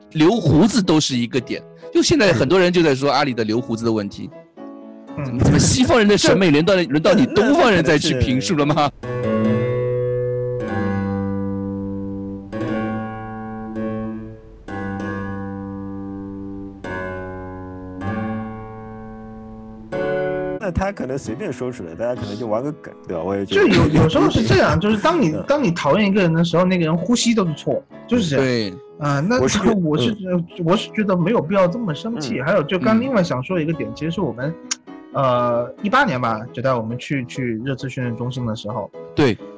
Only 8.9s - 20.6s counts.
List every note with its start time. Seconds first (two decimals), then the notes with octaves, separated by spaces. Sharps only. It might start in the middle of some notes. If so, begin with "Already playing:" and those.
9.03 B2
9.23 A2
9.44 B2
10.60 A2
10.68 G2
12.52 A2
12.61 B2
12.68 A2
13.76 A2
14.68 G2
15.00 G2
16.84 F#2
18.01 G2
18.07 A2
19.92 D3 F#3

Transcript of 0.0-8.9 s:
留胡子都是一个点。就现在很多人就在说阿里的留胡子的问题，怎么嗯，怎么西方人的审美轮到轮到你东方人再去评述了吗？